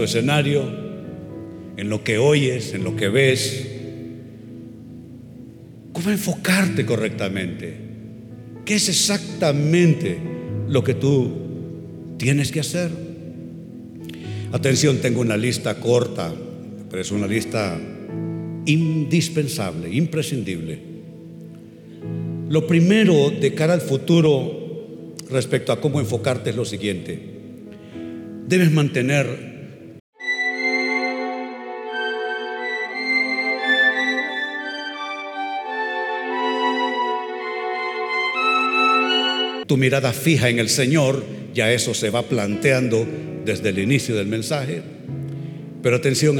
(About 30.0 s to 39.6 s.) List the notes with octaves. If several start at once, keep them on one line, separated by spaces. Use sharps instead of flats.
C4 F#4 A4 B6
C7
B3 F#4 A4
G6
G6
B6
A3 C4 G4 C7
A6
B6
D4 G4 A6
G6
D6
G5
C4 F#4 A4 A5
B5
B3 F#4 A4
C6
C6
C6
C4 F#4 A4 E6
E6
F#6